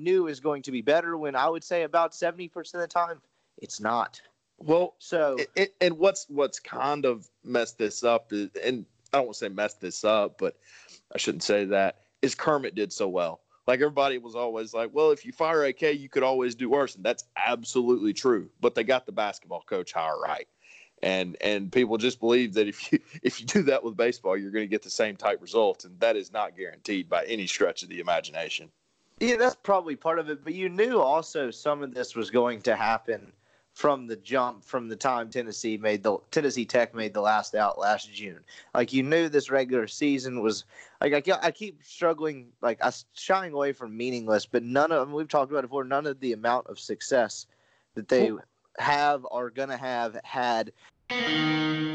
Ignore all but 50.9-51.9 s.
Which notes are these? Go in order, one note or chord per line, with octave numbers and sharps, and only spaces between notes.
B3
A#3
D#3